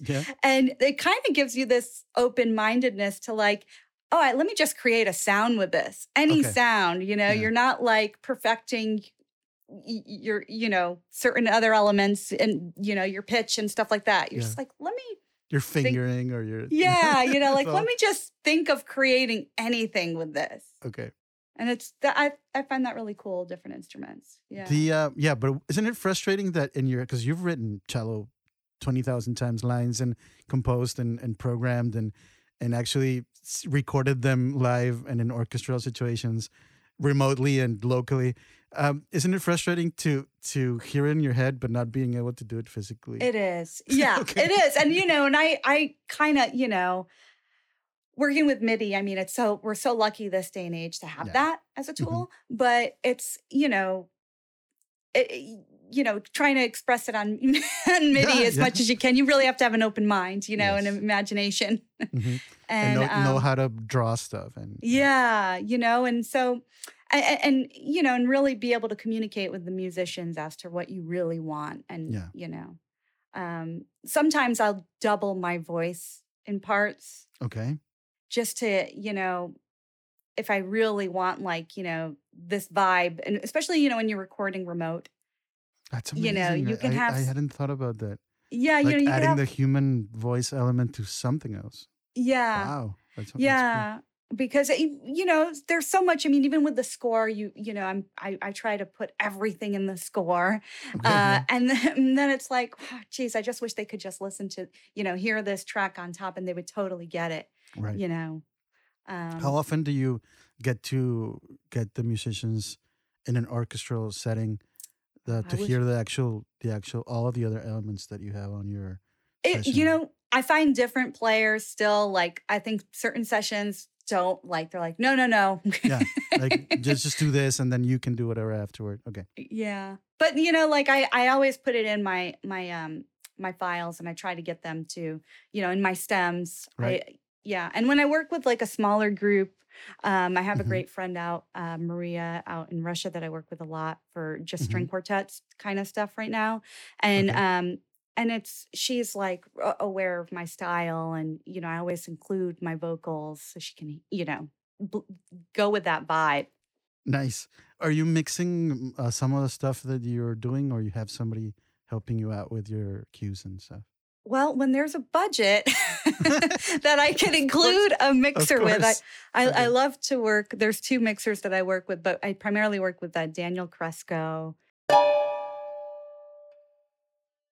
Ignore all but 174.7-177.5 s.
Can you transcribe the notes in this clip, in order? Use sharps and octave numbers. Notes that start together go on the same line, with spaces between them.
D5 G#5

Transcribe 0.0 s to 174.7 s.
Yeah. And it kind of gives you this open mindedness to like, oh, I, let me just create a sound with this. Any okay. sound, you know, yeah. you're not like perfecting your, you know, certain other elements and, you know, your pitch and stuff like that. You're yeah. just like, let me You're fingering or you're yeah, you know, like let me just think of creating anything with this. Okay. And it's that I I find that really cool, different instruments. Yeah. The uh, yeah, but isn't it frustrating that in your because you've written cello twenty thousand times lines and composed and, and programmed and and actually recorded them live and in orchestral situations remotely and locally. Um, isn't it frustrating to to hear it in your head but not being able to do it physically? It is. Yeah, Okay. it is. And you know, and I I kind of, you know, working with MIDI, I mean, it's so we're so lucky this day and age to have Yeah. that as a tool, but it's, you know, you know, trying to express it on, on MIDI Yeah, as yeah. much as you can. You really have to have an open mind, you know, Yes. and imagination. Mhm. And, and know, know um, how to draw stuff and yeah, you know, and so, and, and you know, and really be able to communicate with the musicians as to what you really want, and Yeah. you know, um, sometimes I'll double my voice in parts okay. just to, you know, if I really want like you know this vibe, and especially you know when you're recording remote, That's You know, you can I, have I hadn't thought about that. yeah, like you know, you can adding have, the human voice element to something else. yeah, wow. That's, that's cool. yeah because it- you know there's so much i mean even with the score you you know i'm i, I try to put everything in the score Okay, uh, yeah. and, then, and then it's like wow, geez i just wish they could just listen to you know hear this track on top and they would totally get it right. you know um, How often do you get to get the musicians in an orchestral setting the, to wish- hear the actual the actual all of the other elements that you have on your it, you know i find different players still like i think certain sessions don't like they're like no no no yeah like just just do this and then you can do whatever afterward. Okay. yeah but you know like i i always put it in my my um my files and i try to get them to you know in my stems Right. I, yeah and when i work with like a smaller group um i have Mhm. a great friend out uh, maria out in russia that i work with a lot for just string quartets kind of stuff right now and Mm-hmm. Okay. um and it's she's like aware of my style and you know i always include my vocals so she can you know bl- go with that vibe Nice. Are you mixing uh, some of the stuff that you're doing, or you have somebody helping you out with your cues and stuff? Well, when there's a budget that I can include a mixer with, I. I, Okay. I love to work. There's two mixers that I work with, but I primarily work with uh, Daniel Cresco.